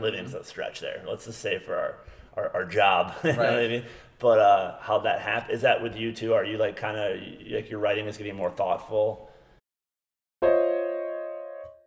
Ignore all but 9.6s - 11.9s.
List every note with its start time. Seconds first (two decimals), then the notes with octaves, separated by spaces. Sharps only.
10.42 F4 C5 C#5 D#5 E5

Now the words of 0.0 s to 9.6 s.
living's a stretch there. Let's just say for our, our, our job. you know what I Right. mean? But uh, how that happens, is that with you too? Are you like kind of, like your writing is getting more thoughtful?